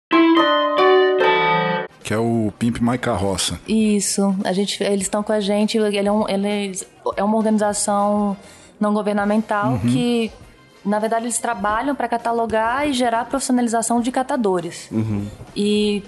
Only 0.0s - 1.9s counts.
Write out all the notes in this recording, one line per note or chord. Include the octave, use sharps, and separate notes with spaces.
E4 C6
D4 D#5 C6
F#4 D5
A4 C5 A5 B5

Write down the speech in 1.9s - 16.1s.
que é o Pimp My Carroça. Isso, a gente, eles estão com a gente, ele é, um, ele é uma organização não governamental uhum. que na verdade, eles trabalham para catalogar e gerar profissionalização de catadores. Uhum. E,